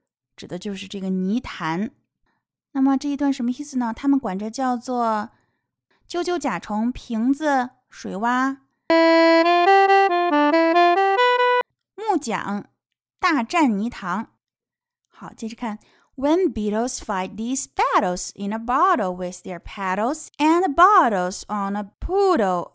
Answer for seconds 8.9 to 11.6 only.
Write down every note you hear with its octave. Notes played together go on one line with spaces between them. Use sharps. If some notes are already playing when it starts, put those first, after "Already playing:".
Already playing: E4
F4
G4
G4
F4
D4
E4
F4
G4
B4
B4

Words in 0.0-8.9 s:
指的就是这个泥潭。那么这一段什么意思呢？他们管这叫做啾啾甲虫瓶子水洼。